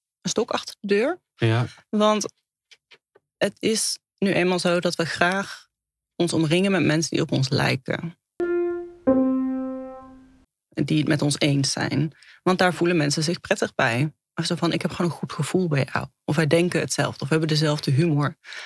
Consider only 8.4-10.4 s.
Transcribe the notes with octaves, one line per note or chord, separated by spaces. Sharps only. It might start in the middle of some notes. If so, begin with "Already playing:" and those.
Already playing: F4
C4